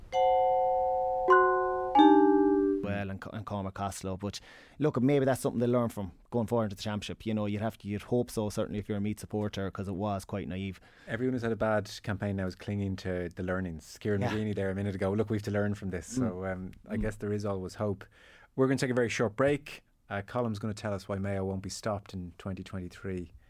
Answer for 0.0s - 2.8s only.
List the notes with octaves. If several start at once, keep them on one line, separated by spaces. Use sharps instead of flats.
C5 F#5 A5
F#4 C6 F#6
D4 D#4 G4 G#5